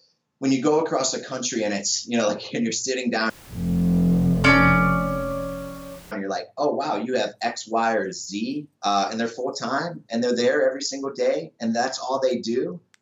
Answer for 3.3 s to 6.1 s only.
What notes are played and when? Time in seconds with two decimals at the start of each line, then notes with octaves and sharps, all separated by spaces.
3.52 F1
4.44 C#4 D5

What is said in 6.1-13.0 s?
and you're like oh wow you have x y or z uh, and they're full time and they're there every single day and that's all they do.